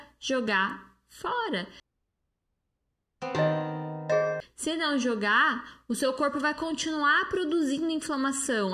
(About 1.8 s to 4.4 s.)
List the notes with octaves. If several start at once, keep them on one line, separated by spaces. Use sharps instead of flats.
B3 C4
D#3 G4 D#5 A5
G#4 C5 D#5